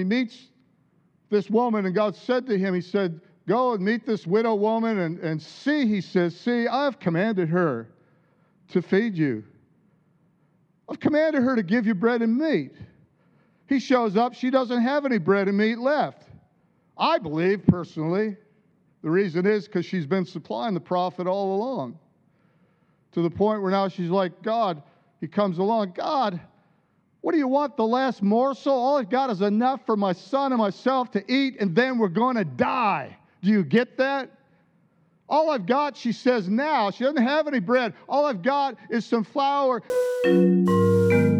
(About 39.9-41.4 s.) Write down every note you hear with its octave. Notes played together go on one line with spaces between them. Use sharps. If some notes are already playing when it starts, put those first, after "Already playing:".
Already playing: B4
F#3 C#4 F4
G#2 A#4
D#3 G#3 B3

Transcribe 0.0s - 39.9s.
he meets this woman, and God said to him, He said, Go and meet this widow woman and, and see, he says, See, I've commanded her to feed you. I've commanded her to give you bread and meat. He shows up, she doesn't have any bread and meat left. I believe, personally, the reason is because she's been supplying the prophet all along. To the point where now she's like, God, he comes along, God, what do you want? The last morsel? All I've got is enough for my son and myself to eat, and then we're going to die. Do you get that? All I've got, she says now, she doesn't have any bread. All I've got is some flour